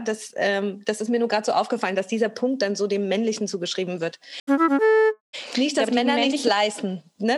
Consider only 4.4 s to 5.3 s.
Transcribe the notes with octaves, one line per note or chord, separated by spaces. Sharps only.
C#4
E4
C#4
A4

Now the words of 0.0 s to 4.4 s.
Das, ähm, das ist mir nur gerade so aufgefallen, dass dieser Punkt dann so dem Männlichen zugeschrieben wird.